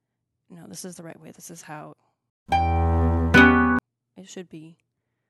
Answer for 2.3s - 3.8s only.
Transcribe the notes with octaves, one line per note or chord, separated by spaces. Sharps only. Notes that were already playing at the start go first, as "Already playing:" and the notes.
E2 G5
B3 C#4 G4 B4